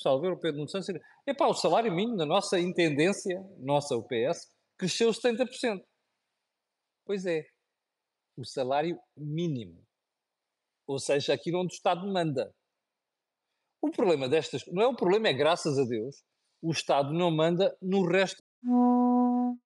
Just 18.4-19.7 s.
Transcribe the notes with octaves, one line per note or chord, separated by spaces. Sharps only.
B3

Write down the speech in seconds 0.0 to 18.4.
salver o Pedro Santos, dizer, epá, o salário mínimo na nossa intendência, nossa UPS, cresceu 70%. Pois é, o salário mínimo. Ou seja, aquilo onde o Estado manda. O problema destas, não é o problema, é graças a Deus, o Estado não manda no resto